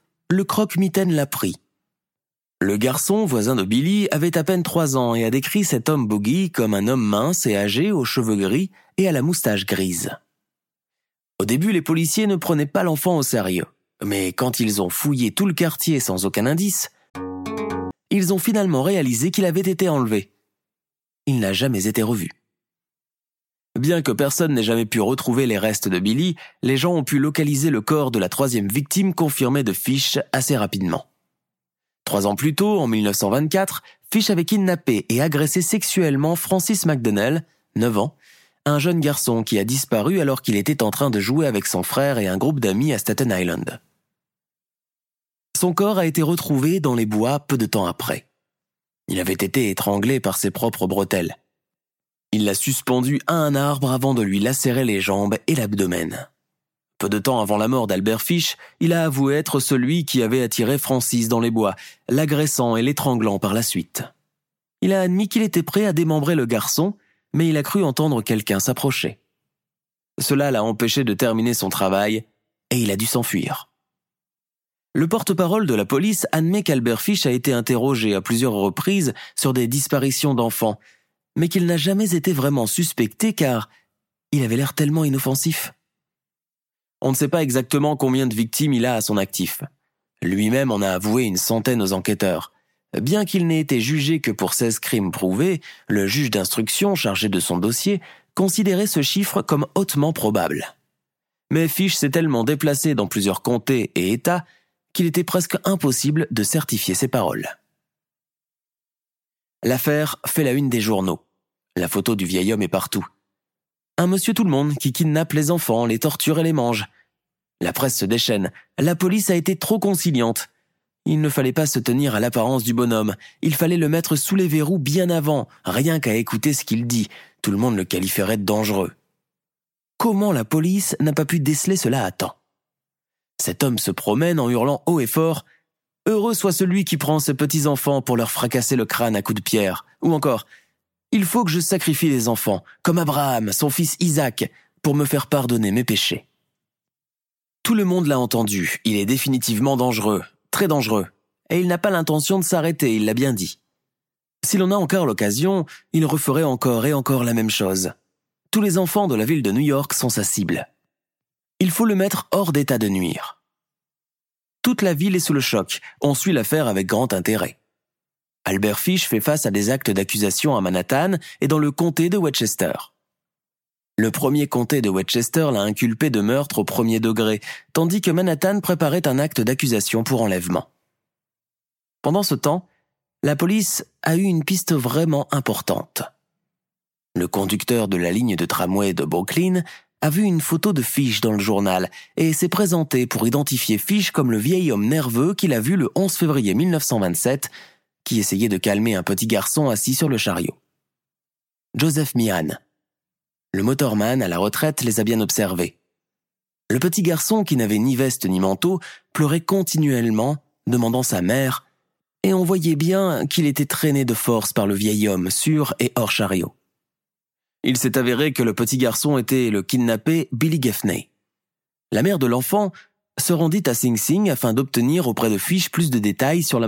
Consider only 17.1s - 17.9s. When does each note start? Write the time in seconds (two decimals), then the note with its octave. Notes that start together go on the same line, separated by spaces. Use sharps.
17.15 F#2
17.46 A3
17.57 G#3
17.70 F#2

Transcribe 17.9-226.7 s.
ils ont finalement réalisé qu'il avait été enlevé. Il n'a jamais été revu. Bien que personne n'ait jamais pu retrouver les restes de Billy, les gens ont pu localiser le corps de la troisième victime confirmée de Fish assez rapidement. Trois ans plus tôt, en 1924, Fish avait kidnappé et agressé sexuellement Francis McDonnell, 9 ans, un jeune garçon qui a disparu alors qu'il était en train de jouer avec son frère et un groupe d'amis à Staten Island. Son corps a été retrouvé dans les bois peu de temps après. Il avait été étranglé par ses propres bretelles. Il l'a suspendu à un arbre avant de lui lacérer les jambes et l'abdomen. Peu de temps avant la mort d'Albert Fish, il a avoué être celui qui avait attiré Francis dans les bois, l'agressant et l'étranglant par la suite. Il a admis qu'il était prêt à démembrer le garçon, mais il a cru entendre quelqu'un s'approcher. Cela l'a empêché de terminer son travail, et il a dû s'enfuir. Le porte-parole de la police admet qu'Albert Fish a été interrogé à plusieurs reprises sur des disparitions d'enfants, mais qu'il n'a jamais été vraiment suspecté car il avait l'air tellement inoffensif. On ne sait pas exactement combien de victimes il a à son actif. Lui-même en a avoué une centaine aux enquêteurs. Bien qu'il n'ait été jugé que pour 16 crimes prouvés, le juge d'instruction chargé de son dossier considérait ce chiffre comme hautement probable. Mais Fish s'est tellement déplacé dans plusieurs comtés et États qu'il était presque impossible de certifier ses paroles. L'affaire fait la une des journaux. La photo du vieil homme est partout. Un monsieur tout le monde qui kidnappe les enfants, les torture et les mange. La presse se déchaîne. La police a été trop conciliante. Il ne fallait pas se tenir à l'apparence du bonhomme. Il fallait le mettre sous les verrous bien avant, rien qu'à écouter ce qu'il dit. Tout le monde le qualifierait de dangereux. Comment la police n'a pas pu déceler cela à temps? Cet homme se promène en hurlant haut et fort Heureux soit celui qui prend ses petits-enfants pour leur fracasser le crâne à coups de pierre. Ou encore, il faut que je sacrifie les enfants, comme Abraham, son fils Isaac, pour me faire pardonner mes péchés. Tout le monde l'a entendu, il est définitivement dangereux, très dangereux, et il n'a pas l'intention de s'arrêter, il l'a bien dit. Si l'on a encore l'occasion, il referait encore et encore la même chose. Tous les enfants de la ville de New York sont sa cible. Il faut le mettre hors d'état de nuire. Toute la ville est sous le choc. On suit l'affaire avec grand intérêt. Albert Fish fait face à des actes d'accusation à Manhattan et dans le comté de Westchester. Le premier comté de Westchester l'a inculpé de meurtre au premier degré, tandis que Manhattan préparait un acte d'accusation pour enlèvement. Pendant ce temps, la police a eu une piste vraiment importante. Le conducteur de la ligne de tramway de Brooklyn a vu une photo de Fish dans le journal et s'est présenté pour identifier Fish comme le vieil homme nerveux qu'il a vu le 11 février 1927 qui essayait de calmer un petit garçon assis sur le chariot. Joseph Mihan. Le motorman à la retraite les a bien observés. Le petit garçon qui n'avait ni veste ni manteau pleurait continuellement, demandant sa mère, et on voyait bien qu'il était traîné de force par le vieil homme sur et hors chariot. Il s'est avéré que le petit garçon était le kidnappé Billy Gaffney. La mère de l'enfant se rendit à Sing Sing afin d'obtenir auprès de Fish plus de détails sur la